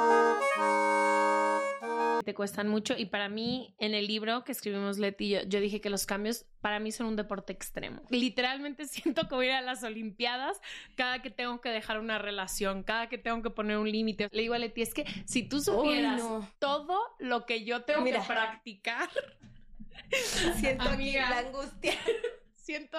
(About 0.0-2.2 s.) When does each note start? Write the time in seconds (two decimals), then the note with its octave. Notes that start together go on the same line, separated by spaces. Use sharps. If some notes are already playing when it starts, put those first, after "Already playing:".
Already playing: A#3 D#4
0.09 G#4
0.25 G#4
0.40 C#5
0.50 D#5
0.56 G#3 D#4 C#5
1.82 A#3 D#4 G5
1.99 G#5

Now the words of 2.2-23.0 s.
te cuestan mucho y para mí, en el libro que escribimos Leti yo, yo dije que los cambios para mí son un deporte extremo. Literalmente siento que voy a ir a las Olimpiadas cada que tengo que dejar una relación, cada que tengo que poner un límite. Le digo a Leti, es que si tú supieras no. todo lo que yo tengo Mira. que practicar, Siento Amiga. la angustia. siento